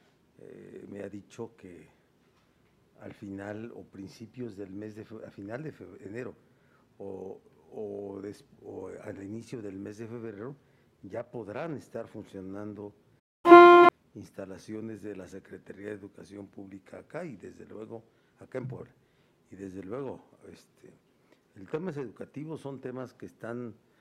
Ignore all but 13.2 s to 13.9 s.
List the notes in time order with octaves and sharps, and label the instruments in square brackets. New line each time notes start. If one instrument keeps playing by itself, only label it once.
[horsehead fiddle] F4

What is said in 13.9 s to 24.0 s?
instalaciones de la Secretaría de Educación Pública acá y desde luego acá en Puebla. Y desde luego, este, el temas educativos son temas que están,